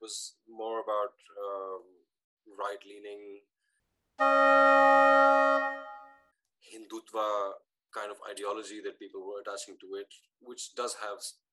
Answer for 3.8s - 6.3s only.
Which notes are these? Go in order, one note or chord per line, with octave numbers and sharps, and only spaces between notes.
C#4 D#5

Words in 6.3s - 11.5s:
Hindutva kind of ideology that people were attaching to it, which does have